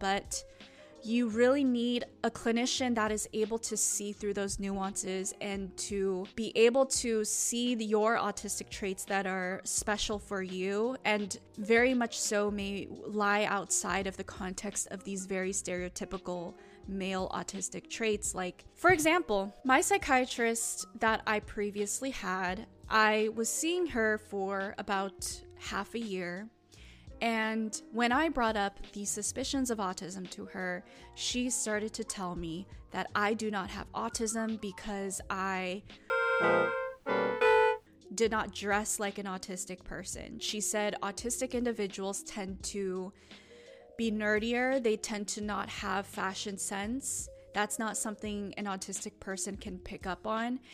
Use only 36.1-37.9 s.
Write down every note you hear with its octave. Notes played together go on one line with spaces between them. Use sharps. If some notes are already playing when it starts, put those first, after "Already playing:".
Already playing: A#4 C5
A#2 F3 G#3 B3
B2 G3 A#3 C#4 A4 B4
A4 B4